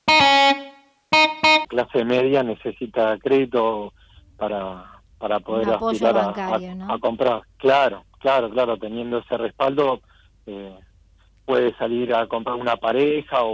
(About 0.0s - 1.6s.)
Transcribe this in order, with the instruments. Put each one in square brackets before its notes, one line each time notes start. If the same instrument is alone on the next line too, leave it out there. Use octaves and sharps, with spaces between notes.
[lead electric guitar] D#4
C#4
D#4
D#4